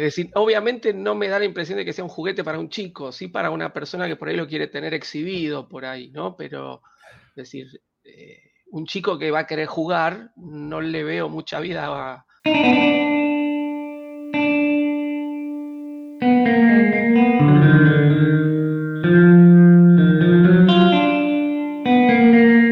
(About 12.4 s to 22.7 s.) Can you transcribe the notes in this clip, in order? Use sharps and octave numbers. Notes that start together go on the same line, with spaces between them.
D#4
D4
B3
D4
D4
B3
A#3
G#3
A#3
B3
D3
F#3
F3
D#3
D3
D#3
F3
D#3
F3
F#3
F4
D4
B3
A#3
A#3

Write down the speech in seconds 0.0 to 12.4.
Es decir, obviamente no me da la impresión de que sea un juguete para un chico, sí para una persona que por ahí lo quiere tener exhibido por ahí, ¿no? Pero, es decir, eh, un chico que va a querer jugar, no le veo mucha vida